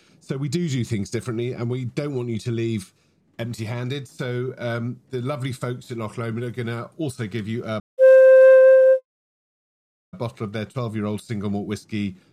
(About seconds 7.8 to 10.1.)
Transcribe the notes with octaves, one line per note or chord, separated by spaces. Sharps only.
C5